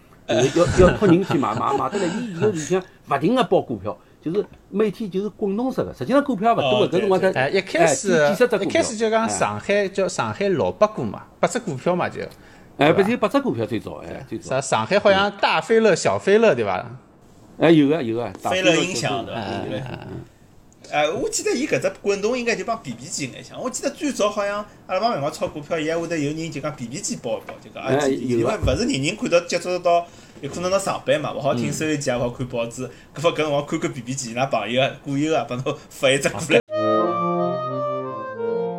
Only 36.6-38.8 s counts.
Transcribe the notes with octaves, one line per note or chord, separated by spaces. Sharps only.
A2 D#5
F3 C5
D5
F3
C3 D#5
C3
D5
C3
A2 C5
A2
A#4
F3